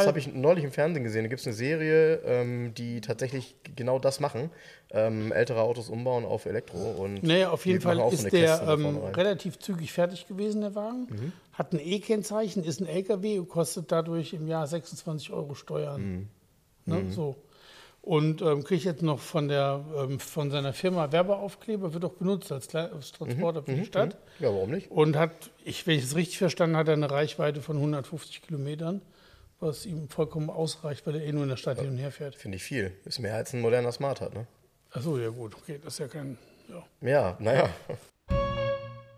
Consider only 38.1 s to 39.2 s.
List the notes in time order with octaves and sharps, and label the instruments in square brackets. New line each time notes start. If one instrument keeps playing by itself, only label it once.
[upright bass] A#2 [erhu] C#5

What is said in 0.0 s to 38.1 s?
das habe ich neulich im Fernsehen gesehen. Da gibt es eine Serie, ähm, die tatsächlich genau das machen. Ähm, ältere Autos umbauen auf Elektro. Und Nee, auf jeden Fall so ist eine der ähm, relativ zügig fertig gewesen, der Wagen. Hat ein E-Kennzeichen, ist ein LKW und kostet dadurch im Jahr 26 Euro Steuern. Ne, so. Und ähm, kriegt jetzt noch von, der, ähm, von seiner Firma Werbeaufkleber, wird auch benutzt als, Kle- als Transporter für die Stadt. Ja, warum nicht? Und hat, ich, wenn ich es richtig verstanden habe, hat eine Reichweite von 150 Kilometern, was ihm vollkommen ausreicht, weil er eh nur in der Stadt hin und her fährt. Finde ich viel. Ist mehr als ein moderner Smart hat, ne? Achso, ja gut, okay, das ist ja kein. Ja. Ja, naja.